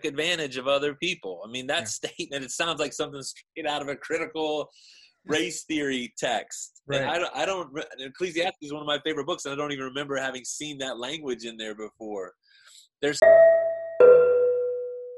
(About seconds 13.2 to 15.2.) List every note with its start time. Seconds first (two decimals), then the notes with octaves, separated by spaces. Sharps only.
13.22 E5
14.00 B4